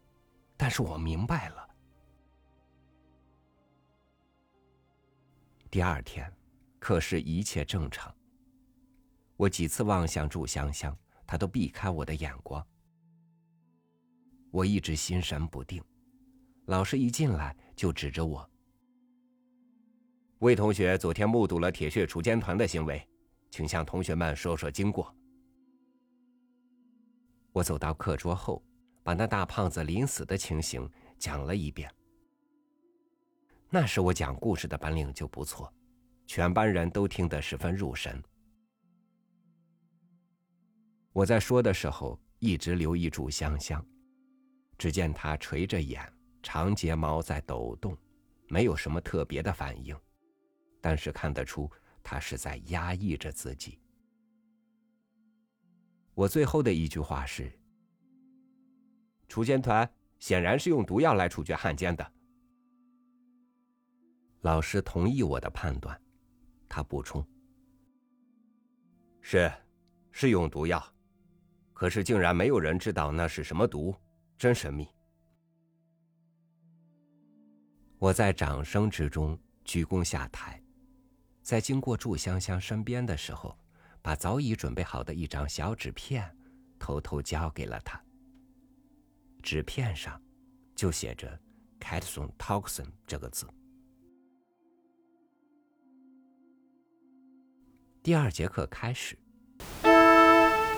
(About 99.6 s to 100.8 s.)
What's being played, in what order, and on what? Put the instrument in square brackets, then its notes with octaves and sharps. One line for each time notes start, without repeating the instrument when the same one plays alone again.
[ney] E4 [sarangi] A4